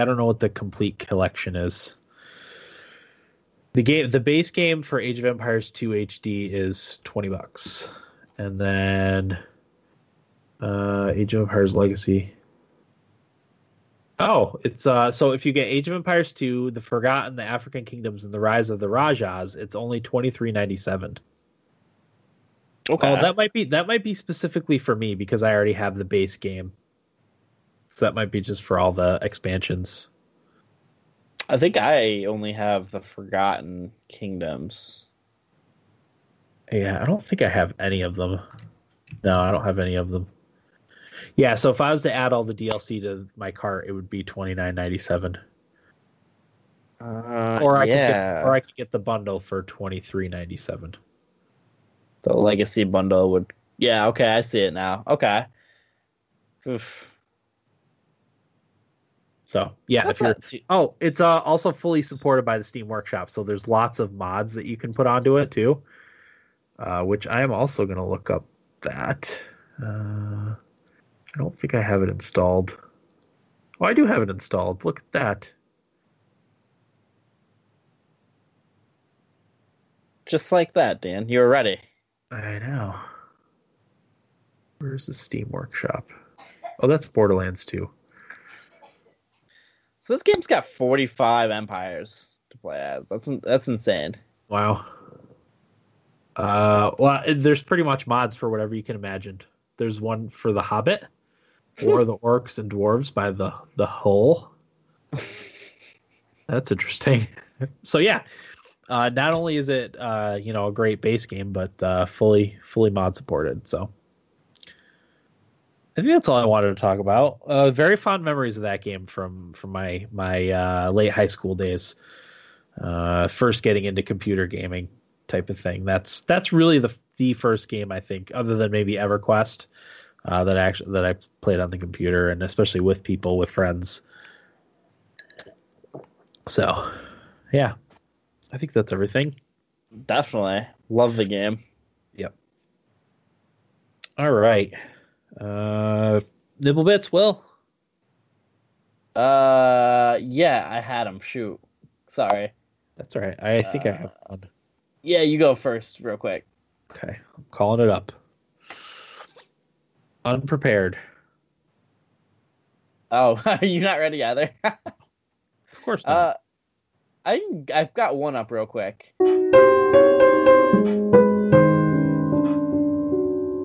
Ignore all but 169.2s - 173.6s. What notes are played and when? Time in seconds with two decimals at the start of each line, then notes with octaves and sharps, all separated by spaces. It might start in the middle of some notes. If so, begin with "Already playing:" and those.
Already playing: D#4 F#4
169.53 G4 C5
169.93 D#4 C#5
170.20 C5
170.32 D#4
170.46 C5
170.73 G#3
171.13 G#3 B4
171.52 D#3 C5
171.93 C#4
172.32 D4
172.72 D4
173.12 F#4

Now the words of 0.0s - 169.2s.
I don't know what the complete collection is. The game, the base game for Age of Empires 2 HD is 20 bucks. And then uh Age of Empires Legacy. Oh, it's uh so if you get Age of Empires 2, The Forgotten, The African Kingdoms, and The Rise of the Rajas, it's only twenty three ninety seven. Okay. Oh, that might be that might be specifically for me because I already have the base game. So that might be just for all the expansions. I think I only have the Forgotten Kingdoms. Yeah, I don't think I have any of them. No, I don't have any of them. Yeah, so if I was to add all the DLC to my cart, it would be twenty nine ninety seven. Uh, Or I yeah, could get, or I could get the bundle for twenty three ninety seven. the Legacy bundle would. Yeah, okay, I see it now. Okay. Oof. So yeah, That's if you're too- oh, it's uh, also fully supported by the Steam Workshop, so there's lots of mods that you can put onto it too. Uh, which I am also going to look up that Uh, I don't think I have it installed. Oh, I do have it installed. Look at that. Just like that, Dan. You're ready. I know. Where's the Steam Workshop? Oh, that's Borderlands 2. So this game's got 45 empires to play as. That's that's insane. Wow. Uh, well, there's pretty much mods for whatever you can imagine. There's one for the Hobbit, or the orcs and dwarves by the the Hull. That's interesting. so yeah, uh, not only is it uh, you know a great base game, but uh, fully fully mod supported. So I think that's all I wanted to talk about. Uh, very fond memories of that game from from my my uh, late high school days. Uh, first getting into computer gaming type of thing. That's that's really the the first game I think, other than maybe EverQuest, uh, that I actually that I played on the computer and especially with people with friends. So, yeah, I think that's everything. Definitely. Love the game. Yep. All right. Uh, nibble bits, Will. Uh, yeah, I had him. Shoot. Sorry. That's all right. I think I have one. Yeah, you go first, real quick. Okay, I'm calling it up. Unprepared. Oh, are you not ready either? Of course not. uh, I I've got one up real quick.